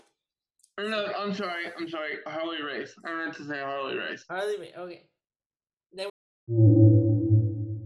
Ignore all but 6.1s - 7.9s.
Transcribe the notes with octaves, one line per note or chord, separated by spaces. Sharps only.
A#2
A2
G2
A2
A2
G2
A2